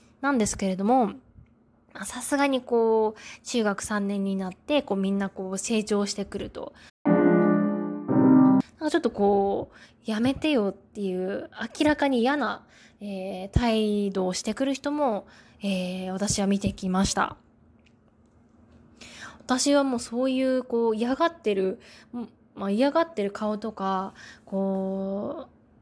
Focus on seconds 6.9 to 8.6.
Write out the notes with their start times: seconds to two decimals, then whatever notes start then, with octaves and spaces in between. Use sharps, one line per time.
7.05 F3 G#3 D4
8.08 C3 D#3 G3 C4